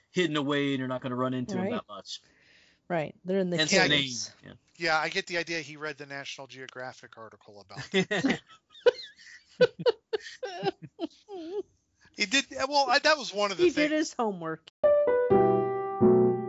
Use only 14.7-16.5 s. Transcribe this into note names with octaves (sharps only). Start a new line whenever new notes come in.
D5
B4
B2 G3 B3 E4 G4
B2 F#3 A3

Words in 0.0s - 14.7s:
hidden away and you're not going to run into Right. them that much. Right. They're in the Hence the name. caves. Yeah. Yeah, I get the idea. He read the National Geographic article about. It. he did well. I, that was one of the He things. did his homework.